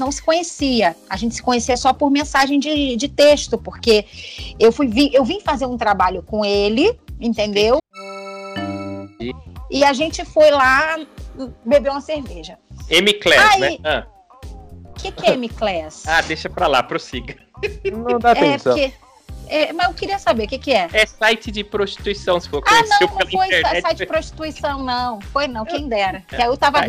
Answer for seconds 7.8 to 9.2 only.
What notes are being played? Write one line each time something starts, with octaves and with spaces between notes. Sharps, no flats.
G3 E6 C#7
G2 D4 D#4 F5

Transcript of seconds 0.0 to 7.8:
não se conhecia. A gente se conhecia só por mensagem de, de texto, porque eu fui vi- eu vim fazer um trabalho com ele, entendeu?